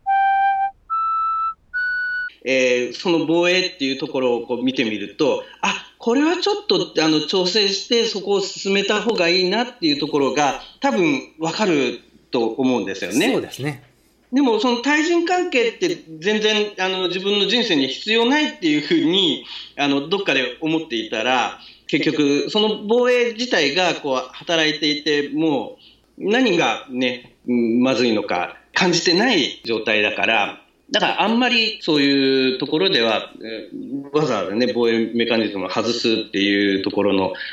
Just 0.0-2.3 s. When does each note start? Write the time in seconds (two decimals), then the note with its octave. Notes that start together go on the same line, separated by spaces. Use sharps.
0.06 G5
0.90 E6
1.74 F#6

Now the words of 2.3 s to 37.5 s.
えー、その防衛っていうところをこう見てみると、あ、これはちょっとあの調整してそこを進めた方がいいなっていうところが多分わかると思うんですよね。そうですね。でも、その対人関係って全然あの自分の人生に必要ないっていうふうにあのどっかで思っていたら、結局、その防衛自体がこう働いていても、何がね、まずいのか感じてない状態だから、だからあんまりそういうところでは、わざわざね、防衛メカニズムを外すっていうところの